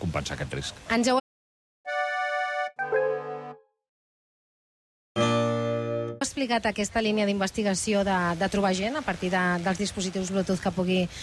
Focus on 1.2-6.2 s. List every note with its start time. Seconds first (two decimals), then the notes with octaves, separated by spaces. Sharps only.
1.87 D5 F#5
2.79 D3 B3 G5
2.92 A4 C5 G#5
5.16 A#2 D4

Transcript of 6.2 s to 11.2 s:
explicat aquesta línia d'investigació de, de trobar gent a partir de, dels dispositius Bluetooth que pugui